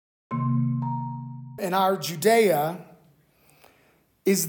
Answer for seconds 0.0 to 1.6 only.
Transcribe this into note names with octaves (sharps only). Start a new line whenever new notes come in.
C3 D#3 A#3 C6
A#5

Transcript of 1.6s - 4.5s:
and our Judea is